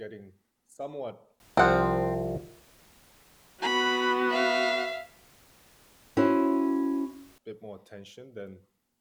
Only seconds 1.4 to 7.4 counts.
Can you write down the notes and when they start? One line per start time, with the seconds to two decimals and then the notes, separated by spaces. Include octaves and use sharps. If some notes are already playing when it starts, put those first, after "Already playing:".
1.57 C2 F3 C4 F#5
3.62 B3 F#4 B5
4.30 E5 F5
6.17 C#4 E4 F#4 C5